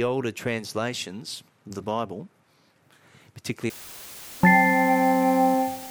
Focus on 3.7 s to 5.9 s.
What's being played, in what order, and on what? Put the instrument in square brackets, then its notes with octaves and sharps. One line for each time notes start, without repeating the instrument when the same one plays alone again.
[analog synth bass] F#3 [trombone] C4 [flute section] G5 [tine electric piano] A5 A6 C7